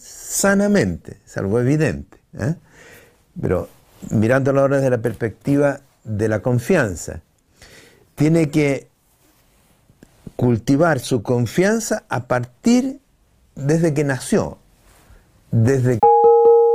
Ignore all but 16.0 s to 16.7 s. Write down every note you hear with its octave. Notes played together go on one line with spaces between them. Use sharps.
A#4 G#5
A#4
A#4